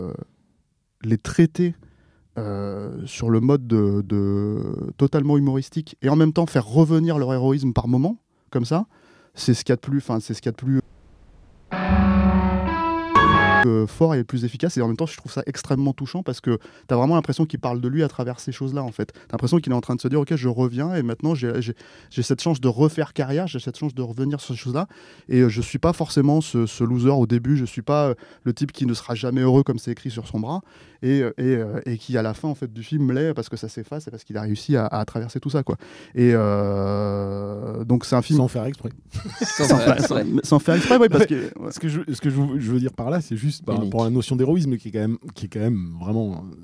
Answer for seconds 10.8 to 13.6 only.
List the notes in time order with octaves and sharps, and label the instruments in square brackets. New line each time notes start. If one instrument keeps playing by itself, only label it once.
[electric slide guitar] F#3 C#5 D5
[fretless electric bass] D2 G2 G3
[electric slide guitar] E4
[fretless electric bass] D#2 G#2 [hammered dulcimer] C#5
[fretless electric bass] G2 [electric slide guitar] F#4 G#4 E5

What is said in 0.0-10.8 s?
les traiter. Euh, sur le mode de, totalement humoristique et en même temps faire revenir leur héroïsme par moment comme ça c'est ce qu'il y a de plus, enfin, c'est ce qu'il y a de plus